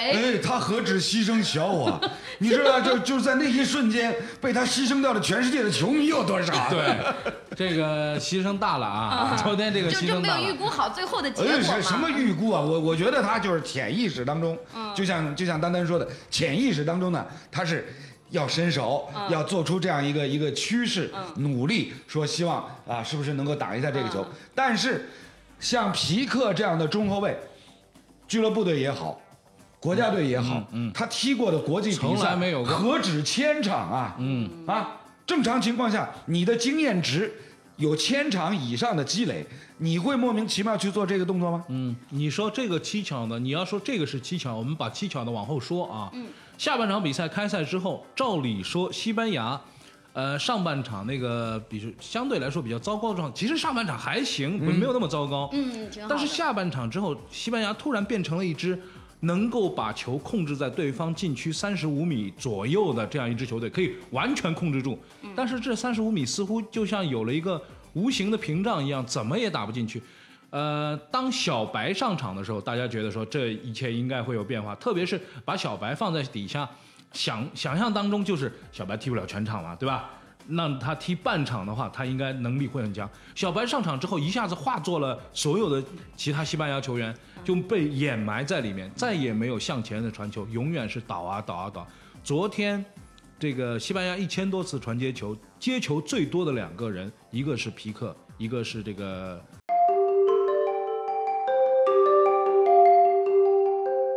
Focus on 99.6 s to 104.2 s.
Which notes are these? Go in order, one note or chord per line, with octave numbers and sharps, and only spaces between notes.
F5
G4
G4
A4 C6
D5
G5
A4
G5
G5
C5
C5
G4 D6
D5
G5
G4
F5
F5
G4
G4
G5
G5
C5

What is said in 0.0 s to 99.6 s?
哎，他何止牺牲小我啊，你知道，就就在那一瞬间，被他牺牲掉的全世界的球迷有多少？对，这个牺牲大了啊！昨天这个就就没有牺牲大了，预估好最后的结果哎，嘛？什什么预估啊？我我觉得他就是潜意识当中，就像就像丹丹说的，潜意识当中呢，他是要伸手，要做出这样一个一个趋势，努力说希望啊，是不是能够挡一下这个球？但是像皮克这样的中后卫，俱乐部队也好。国家队也好，嗯他踢过的国际比从赛来没有过何止千场啊！嗯啊，正常情况下，你的经验值有千场以上的积累，你会莫名其妙去做这个动作吗？嗯，你说这个蹊跷的，你要说这个是蹊跷，我们把蹊跷的往后说啊。嗯，下半场比赛开赛之后，照理说西班牙。呃，上半场那个比如相对来说比较糟糕的状态，其实上半场还行，没有那么糟糕。嗯，挺好。但是下半场之后，西班牙突然变成了一支能够把球控制在对方禁区三十五米左右的这样一支球队，可以完全控制住。但是这三十五米似乎就像有了一个无形的屏障一样，怎么也打不进去。呃，当小白上场的时候，大家觉得说这一切应该会有变化，特别是把小白放在底下，想想象当中就是小白踢不了全场嘛，对吧？让他踢半场的话，他应该能力会很强。小白上场之后，一下子化作了所有的其他西班牙球员，就被掩埋在里面，再也没有向前的传球，永远是倒啊倒啊倒。昨天，这个西班牙一千多次传接球，接球最多的两个人，一个是皮克，一个是这个